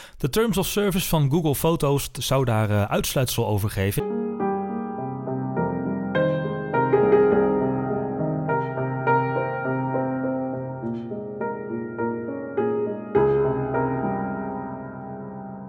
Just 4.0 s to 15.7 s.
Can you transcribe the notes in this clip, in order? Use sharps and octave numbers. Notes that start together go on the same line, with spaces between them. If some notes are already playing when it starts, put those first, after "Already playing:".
Already playing: G3 G#4
A#3
G3 G4
A#3
C3
C3
F2 A#4
G3
D#3 C5
G#3
C3 A#4
G#4
C2
G#4
C2 G#4
C3
G#3
D#3
C3 A#4
C3
C3 A#4
C4
C3
C4
C4
C3
A#2
G#3
G#3 A#4
A#2
A#2 A#4
C#4
A#2 G#4
G#3
C#2 G#4
C3
C3 A#4
G3